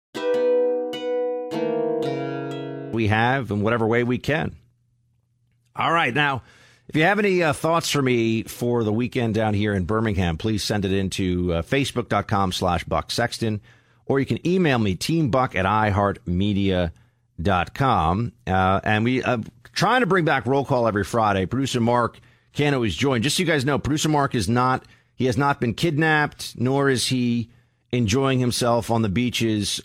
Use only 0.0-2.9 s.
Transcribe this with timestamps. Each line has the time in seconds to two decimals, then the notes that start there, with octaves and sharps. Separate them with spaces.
0.15 D#4 G4 B4 E5
0.34 B3
0.93 B4 F#5
1.51 D#3 E3 A3 A#3
2.02 C#3 A#4
2.51 E5